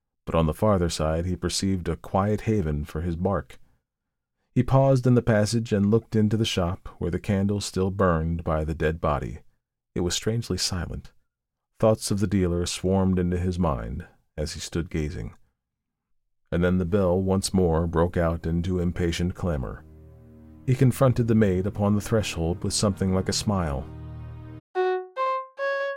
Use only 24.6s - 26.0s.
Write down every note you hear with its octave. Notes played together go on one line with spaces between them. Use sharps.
F#4
C5
C#5